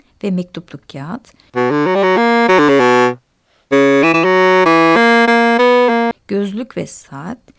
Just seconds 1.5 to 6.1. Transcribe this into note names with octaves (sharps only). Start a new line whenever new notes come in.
B2
D3
F#3
G3
F#3
A#3
F#3
D3
C#3
B2
C#3
E3
E3
F#3
E3
A#3
A#3
B3
A#3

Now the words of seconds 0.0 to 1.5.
ve mektupluk kağıt,